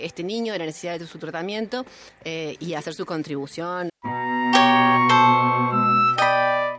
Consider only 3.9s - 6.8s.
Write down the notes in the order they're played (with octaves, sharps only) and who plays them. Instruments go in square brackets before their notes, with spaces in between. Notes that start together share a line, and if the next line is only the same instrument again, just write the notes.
[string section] B2 [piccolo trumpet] A#5
[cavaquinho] G4 C#5 [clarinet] C#6
[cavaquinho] A4 C5
[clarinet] G#3 [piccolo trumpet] E6
[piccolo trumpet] D5 [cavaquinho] D#5 B5 [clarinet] G5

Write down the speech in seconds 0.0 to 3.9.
este niño, de la necesidad de su tratamiento eh, y hacer su contribución.